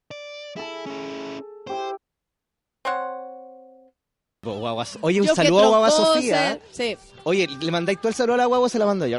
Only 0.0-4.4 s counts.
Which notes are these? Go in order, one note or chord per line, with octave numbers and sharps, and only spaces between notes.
D5
E4 G#4 A4
C#4 E4
E4 G4 C5 D6
C4 C5 C#5 F#5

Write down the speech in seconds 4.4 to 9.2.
pues, guagua Oye, un Yo saludo a Guagua Sofía. Sí. Oye, ¿le mandáis tú el saludo a la guagua o se la mando yo?